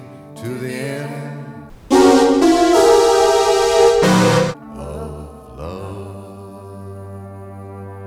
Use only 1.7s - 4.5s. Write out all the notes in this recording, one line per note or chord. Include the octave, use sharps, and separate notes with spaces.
C4 C#4 F#4 G4 A#4
E4 F4
G4 G#4 A#4 E5
A#2 D#3 F#3 B4 C5 D6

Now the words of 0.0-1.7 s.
to the end